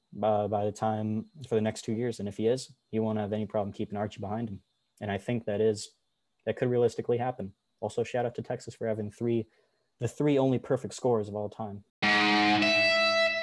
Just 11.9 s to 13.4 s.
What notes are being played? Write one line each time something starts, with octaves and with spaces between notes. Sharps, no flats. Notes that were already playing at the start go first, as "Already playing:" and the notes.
G#2
E5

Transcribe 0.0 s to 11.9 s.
uh, by the time for the next two years. And if he is, he won't have any problem keeping Archie behind him. And I think that is that could realistically happen. Also, shout out to Texas for having three, the three only perfect scores of all time.